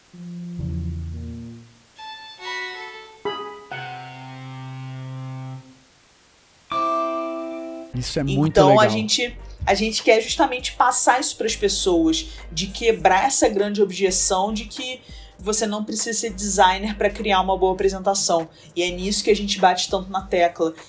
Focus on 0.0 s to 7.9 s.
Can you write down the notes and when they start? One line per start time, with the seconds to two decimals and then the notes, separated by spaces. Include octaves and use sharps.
0.14 F3
0.59 E2 C#3 E3
1.12 A#2
1.97 A5
2.40 F#4 B5
2.75 A4
3.25 G#4 B5
3.72 C3 F#5
6.72 C4 E4 D6